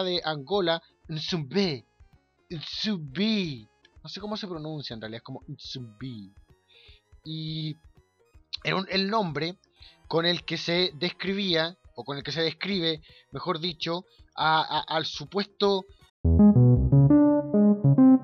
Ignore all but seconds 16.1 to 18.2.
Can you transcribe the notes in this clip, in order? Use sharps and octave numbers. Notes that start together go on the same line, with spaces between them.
E2
G#3
B2
C2
C#3
D4
G#3
C#3
C4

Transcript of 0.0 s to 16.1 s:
de Angola, nzumbe. Nzumbi. No sé cómo se pronuncia en realidad, es como nzumbi. Y era el nombre con el que se describía, o con el que se describe, mejor dicho, al supuesto